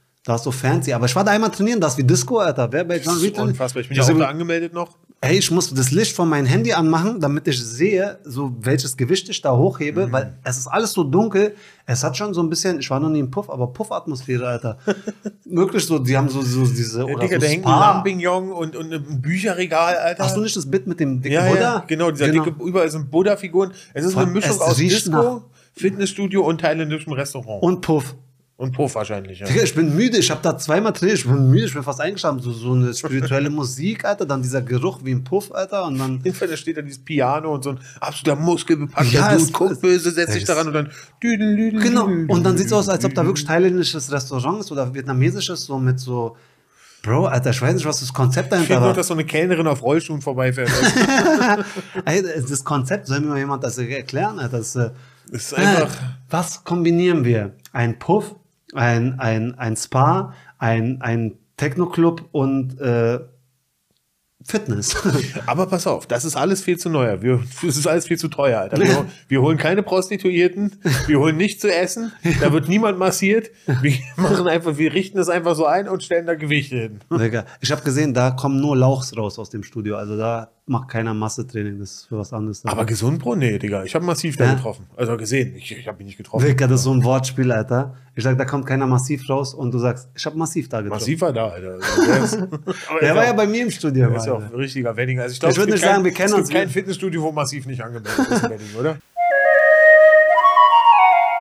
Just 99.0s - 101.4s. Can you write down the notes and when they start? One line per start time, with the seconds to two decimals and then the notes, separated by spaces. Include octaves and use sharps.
99.17 F5
99.31 C#5
99.45 D#5
99.54 C#5
99.59 D#5
100.29 F5
100.36 B5
100.43 C#6
100.57 B5
100.71 A#5
100.85 A#5
100.92 G#5
100.99 F#5
101.13 F5